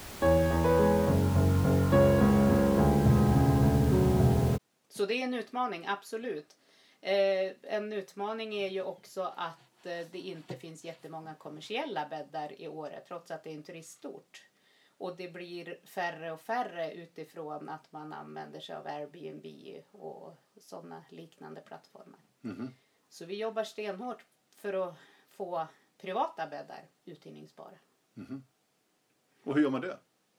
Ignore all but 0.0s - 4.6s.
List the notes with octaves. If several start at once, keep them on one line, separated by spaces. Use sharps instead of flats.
E2 C#5
E2
B4
G#3
F#1
F#1
F#1
C#2 C#5
C#2
C#2
D2
E1
C#3
D2
F#3
E1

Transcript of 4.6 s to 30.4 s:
Så det är en utmaning, absolut. Eh, en utmaning är ju också att eh, det inte finns jättemånga kommersiella bäddar i Åre trots att det är en turistort. Och det blir färre och färre utifrån att man använder sig av Airbnb och sådana liknande plattformar. Så vi jobbar stenhårt för att få privata bäddar uthyrningsbara. Och hur gör man det?